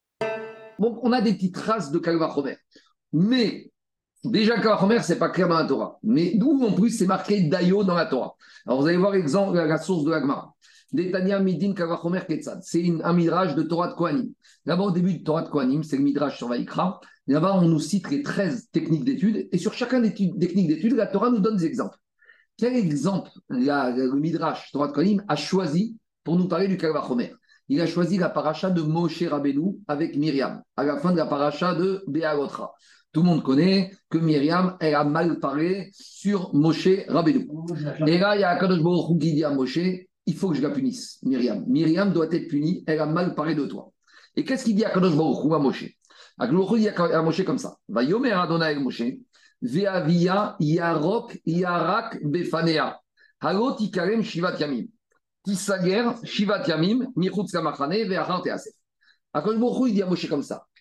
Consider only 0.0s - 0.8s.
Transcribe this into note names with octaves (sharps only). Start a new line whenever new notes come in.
A3